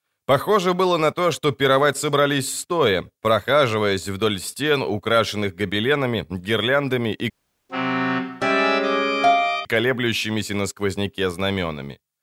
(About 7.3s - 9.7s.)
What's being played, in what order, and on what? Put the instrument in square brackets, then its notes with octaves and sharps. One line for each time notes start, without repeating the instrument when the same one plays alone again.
[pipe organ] C3 F#3 C4
[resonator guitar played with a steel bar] G3 [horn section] G#3 C#4 [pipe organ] D5 E5 E6
[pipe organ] D#5 D6
[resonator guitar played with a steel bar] F5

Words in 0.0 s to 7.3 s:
Похоже было на то, что пировать собрались стоя, прохаживаясь вдоль стен, украшенных гобеленами, гирляндами и